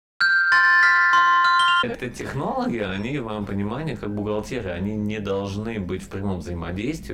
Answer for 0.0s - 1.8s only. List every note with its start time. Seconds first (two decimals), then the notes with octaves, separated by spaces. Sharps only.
0.21 F6 G6
0.52 C6 A6
0.83 F6 B6
1.13 C6
1.45 F6
1.59 G7
1.68 F7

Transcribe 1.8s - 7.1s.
это технологии, они, в моем понимании, как бухгалтеры, они не должны быть в прямом взаимодействии,